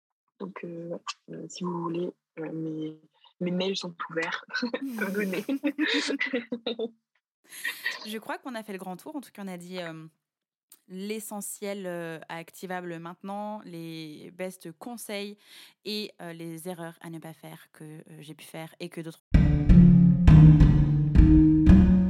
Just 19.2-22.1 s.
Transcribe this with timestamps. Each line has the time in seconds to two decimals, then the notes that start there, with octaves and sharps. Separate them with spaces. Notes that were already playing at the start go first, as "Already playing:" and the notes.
19.34 D3
19.69 C#3 F3
20.27 D#3 D4
20.60 D3 D#3
21.15 D#3 D#4
21.66 F3 F#3